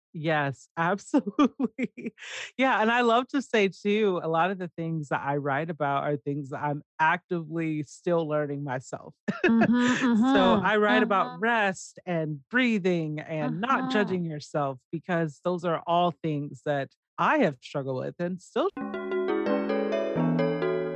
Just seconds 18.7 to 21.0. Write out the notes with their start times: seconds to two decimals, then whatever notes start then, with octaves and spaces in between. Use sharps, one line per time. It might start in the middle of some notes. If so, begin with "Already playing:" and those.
18.77 G#3 C#4
18.94 F#4
19.11 F#4
19.28 E4 G#4
19.46 G#3 C#4 B4 D5
19.69 A4 C#5
19.92 C#5 E5
20.16 E3 B3 D4
20.39 A4 C#5
20.62 F#4 A4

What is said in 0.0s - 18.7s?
Yes, absolutely. yeah. And I love to say too, a lot of the things that I write about are things that I'm actively still learning myself. Mhm, So mhm, I write mhm. about rest and breathing and Uh-huh. not judging yourself because those are all things that I have struggled with and still